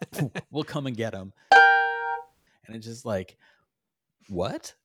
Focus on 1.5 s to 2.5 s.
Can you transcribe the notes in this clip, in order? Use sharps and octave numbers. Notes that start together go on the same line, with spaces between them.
A#4 G5